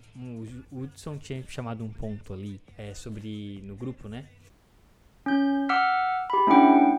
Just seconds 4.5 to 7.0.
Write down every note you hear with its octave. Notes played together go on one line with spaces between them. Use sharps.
C#4 G6
F#5 D6 E6 F6 B6
G4 B5
A3 C#4 D4 E4 F#5 G5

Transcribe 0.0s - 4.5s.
o Hudson tinha chamado um ponto ali é, sobre. no grupo, né?